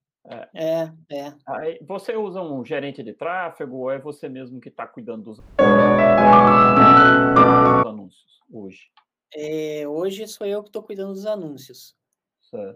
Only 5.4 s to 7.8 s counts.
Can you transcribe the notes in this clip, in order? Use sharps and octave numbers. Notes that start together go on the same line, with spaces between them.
B2 G#3 B3 D4 C#5
D5
E5
B2 G#3 B3 D4 G#5
C#6
D6
E6
E6
B2 A3 C#4 E6
F#6
B2 A3 C#4 D6
C#6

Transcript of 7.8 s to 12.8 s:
anúncios hoje? É, hoje sou eu que estou cuidando dos anúncios. Certo.